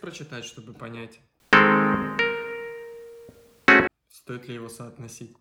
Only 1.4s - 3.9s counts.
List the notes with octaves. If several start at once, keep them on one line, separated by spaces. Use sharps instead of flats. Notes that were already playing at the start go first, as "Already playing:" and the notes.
D#3 G#3 C4 A4 A#4
A#4
A3 C4 C#4 F#4 G#4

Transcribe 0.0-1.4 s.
прочитать, чтобы понять,